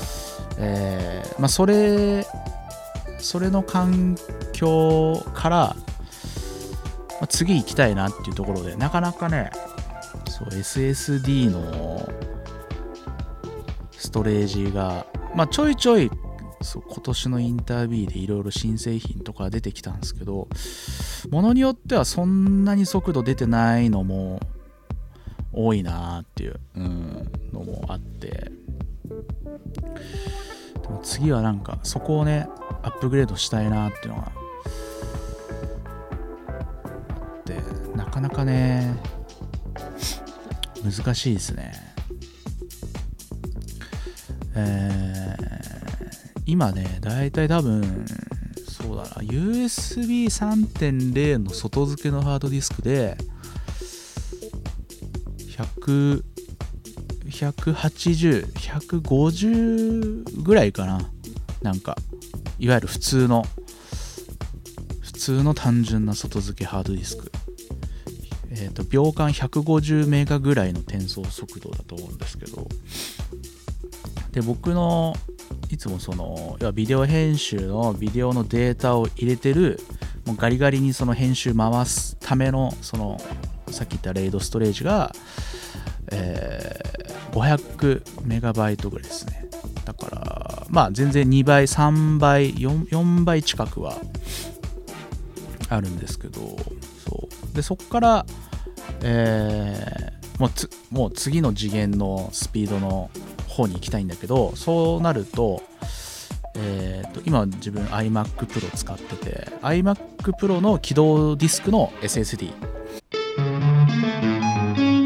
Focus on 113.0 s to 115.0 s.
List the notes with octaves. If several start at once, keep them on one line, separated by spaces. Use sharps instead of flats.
A4
C#3
D3
A#3
A3
A2
G#5
G#2
C#4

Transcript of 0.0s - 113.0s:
えーまあ、それそれの環境から、まあ次行きたいなっていうところでなかなかね そう SSD の ストレージが、まあ、ちょいちょいそう今年のインタービーでいろいろ新製品とか出てきたんですけどものによってはそんなに速度出てないのも多いなっていう、うん、のもあって。でも次はなんかそこをねアップグレードしたいなっていうのがあってなかなかね難しいですね。えー今ね、だいたい多分、そうだな、USB3.0 の外付けのハードディスクで、100、180、150ぐらいかな。なんか、いわゆる普通の、普通の単純な外付けハードディスク。えっ、ー、と、秒間150メガぐらいの転送速度だと思うんですけど、で、僕のいつもその要はビデオ編集のビデオのデータを入れてるもうガリガリにその編集回すためのそのさっき言ったレイドストレージが、えー、500メガバイトぐらいですね。だからまあ全然2倍3倍 4, 4倍近くは あるんですけどそう。でそこから、えー、もうもう次の次元のスピードの方に行きたいんだけどそうなると,、えーと、今自分 iMac Pro 使ってて iMac Pro の起動ディスクの SSD、